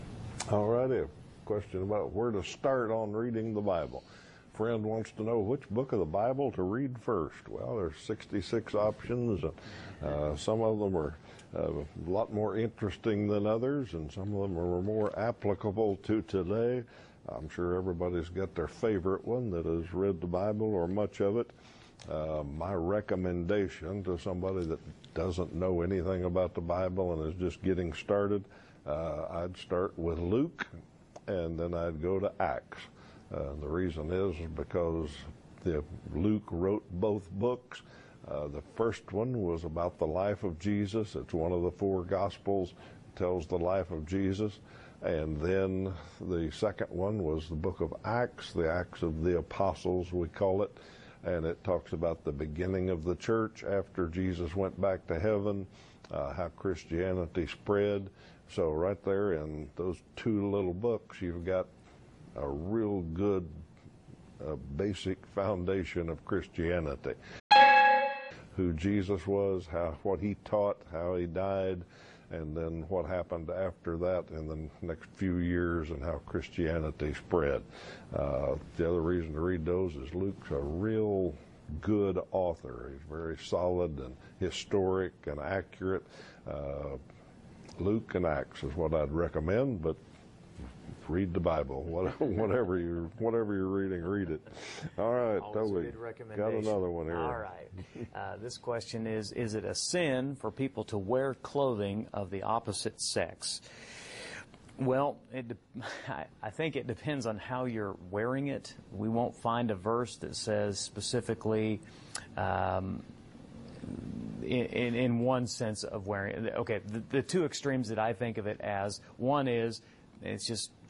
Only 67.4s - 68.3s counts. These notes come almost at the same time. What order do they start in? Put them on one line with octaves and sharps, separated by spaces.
G#5 C5 C#5